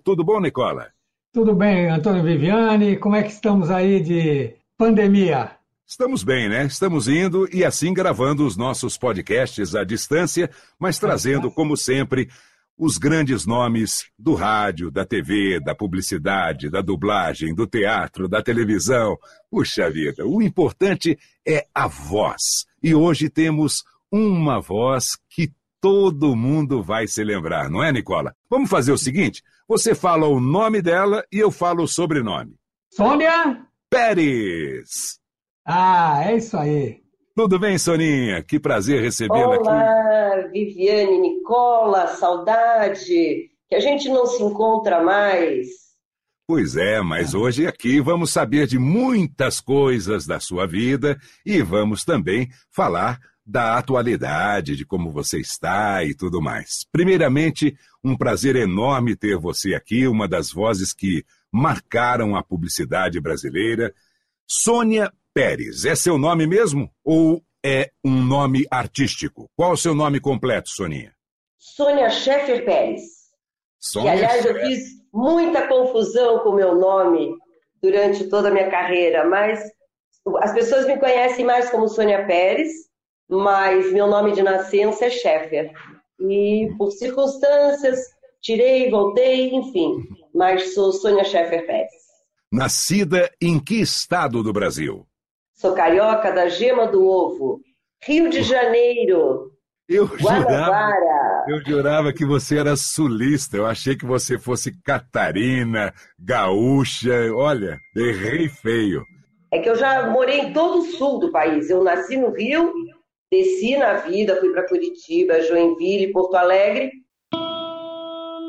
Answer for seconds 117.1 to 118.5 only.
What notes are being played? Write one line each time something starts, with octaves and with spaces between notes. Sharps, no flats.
E4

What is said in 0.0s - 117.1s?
Tudo bom, Nicola? Tudo bem, Antônio Viviane. Como é que estamos aí de pandemia? Estamos bem, né? Estamos indo e assim gravando os nossos podcasts à distância, mas trazendo, como sempre, os grandes nomes do rádio, da TV, da publicidade, da dublagem, do teatro, da televisão. Puxa vida, o importante é a voz. E hoje temos uma voz que todo mundo vai se lembrar, não é, Nicola? Vamos fazer o seguinte: você fala o nome dela e eu falo o sobrenome. Sônia Pérez. Ah, é isso aí. Tudo bem, Soninha? Que prazer recebê-la aqui. Olá, Viviane, Nicola, saudade, que a gente não se encontra mais. Pois é, mas hoje aqui vamos saber de muitas coisas da sua vida e vamos também falar da atualidade, de como você está e tudo mais. Primeiramente, um prazer enorme ter você aqui, uma das vozes que marcaram a publicidade brasileira. Sônia Pérez, é seu nome mesmo ou é um nome artístico? Qual o seu nome completo, Soninha? Sônia Schaeffer Pérez. Sônia que, aliás, eu fiz muita confusão com o meu nome durante toda a minha carreira, mas as pessoas me conhecem mais como Sônia Pérez, mas meu nome de nascença é Schaeffer. E por circunstâncias, tirei, voltei, enfim, mas sou Sônia Schaeffer Pérez. Nascida em que estado do Brasil? Sou carioca da gema do ovo. Rio de Janeiro. Eu jurava, eu jurava que você era sulista. Eu achei que você fosse catarina, gaúcha. Olha, errei feio. É que eu já morei em todo o sul do país. Eu nasci no Rio, desci na vida, fui para Curitiba, Joinville, Porto Alegre.